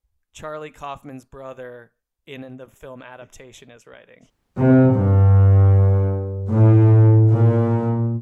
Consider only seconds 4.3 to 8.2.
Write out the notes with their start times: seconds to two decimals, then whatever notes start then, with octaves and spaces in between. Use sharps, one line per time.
4.56 C3
4.95 G2
6.49 A2
7.27 A#2